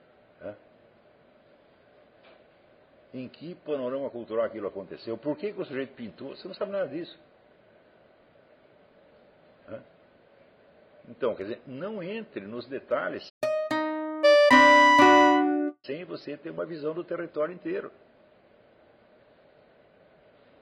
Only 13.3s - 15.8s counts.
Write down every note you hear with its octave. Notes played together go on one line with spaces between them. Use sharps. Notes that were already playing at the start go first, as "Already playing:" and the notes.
D#5
D#4
D5
C4 D4 B5
D4 F#4